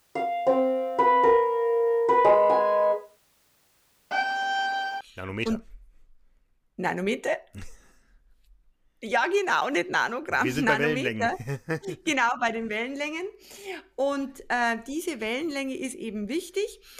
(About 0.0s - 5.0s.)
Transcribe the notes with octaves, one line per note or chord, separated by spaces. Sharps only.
F5
C4
B4
A#4
B4
G#3
G#5
G5